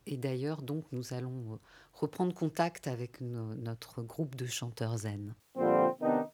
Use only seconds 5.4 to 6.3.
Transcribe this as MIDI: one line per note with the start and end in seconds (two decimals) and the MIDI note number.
5.57 5.87 46
5.57 5.87 50
5.57 5.87 53
5.57 5.87 55
5.57 5.87 60
6.02 6.20 48
6.02 6.20 51
6.02 6.20 59
6.02 6.20 62
6.02 6.20 63